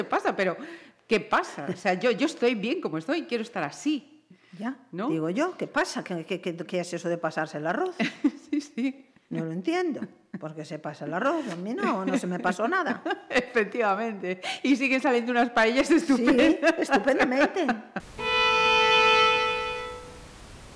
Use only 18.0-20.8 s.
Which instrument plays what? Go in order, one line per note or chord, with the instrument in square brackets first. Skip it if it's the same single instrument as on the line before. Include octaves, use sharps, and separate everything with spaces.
[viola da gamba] A4 B4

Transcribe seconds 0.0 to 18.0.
pasa, pero ¿Qué pasa? O sea, yo, yo estoy bien como estoy, quiero estar así. Ya, ¿no? digo yo, ¿qué pasa? ¿Qué, qué, qué, es eso de pasarse el arroz? sí, sí. No lo entiendo. porque se pasa el arroz? A mí no, no se me pasó nada. Efectivamente. Y siguen saliendo unas paellas estupendas. Sí, estupendamente.